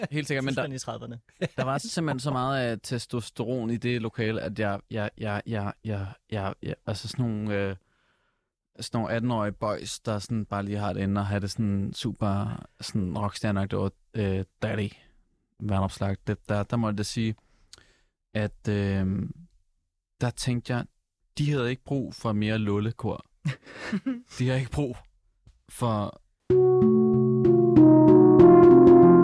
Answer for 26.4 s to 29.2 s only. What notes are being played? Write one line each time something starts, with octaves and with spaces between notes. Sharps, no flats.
C3 F#4
A3
C3
D#3 F4
C3 D#4
A3 F#4
F3 F4
F4
C4
F4
F3